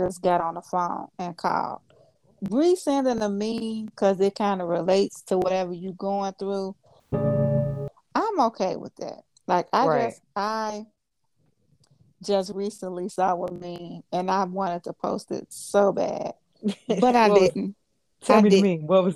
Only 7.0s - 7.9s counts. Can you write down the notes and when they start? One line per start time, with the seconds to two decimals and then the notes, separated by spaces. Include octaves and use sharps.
7.12 A1 C#3 F3 A3 G#4 D5